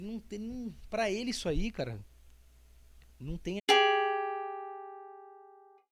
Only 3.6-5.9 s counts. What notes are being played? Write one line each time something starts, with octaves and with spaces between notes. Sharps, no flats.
G4 G#4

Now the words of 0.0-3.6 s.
não tem, para ele isso aí, cara, não tem